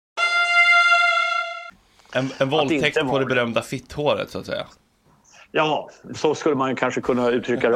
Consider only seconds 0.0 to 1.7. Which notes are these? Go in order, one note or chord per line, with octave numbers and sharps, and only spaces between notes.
F5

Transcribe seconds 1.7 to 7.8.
En, en det våldtäkt inte på var det berömda fitthåret så att säga. Ja, så skulle man kanske kunna uttrycka det.